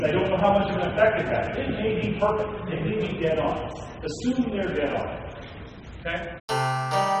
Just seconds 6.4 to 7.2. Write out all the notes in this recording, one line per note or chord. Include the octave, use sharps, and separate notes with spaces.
C3 A3
D#3 G3